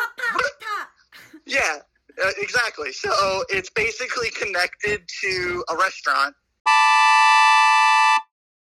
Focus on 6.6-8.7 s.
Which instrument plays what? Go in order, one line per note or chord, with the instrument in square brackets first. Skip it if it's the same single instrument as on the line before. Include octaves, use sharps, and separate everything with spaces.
[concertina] A5 B5 D6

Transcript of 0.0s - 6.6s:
yeah, uh, exactly. So it's basically connected to a restaurant,